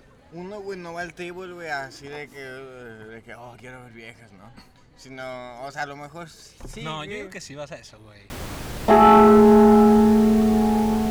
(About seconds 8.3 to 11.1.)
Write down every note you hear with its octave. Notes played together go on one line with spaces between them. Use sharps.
A3 F#4 G#4 A4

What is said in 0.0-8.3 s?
uno, güey, no va al table, güey, así de que, de que, oh, quiero ver viejas, ¿no? Sino, o sea, a lo mejor sí, no, yo güey. digo que sí vas a eso, güey.